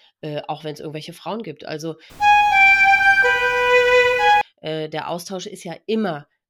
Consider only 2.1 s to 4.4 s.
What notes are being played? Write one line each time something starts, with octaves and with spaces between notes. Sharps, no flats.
G#5
G5
G6
B4
G#5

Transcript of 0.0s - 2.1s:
Äh, auch wenn es irgendwelche Frauen gibt. Also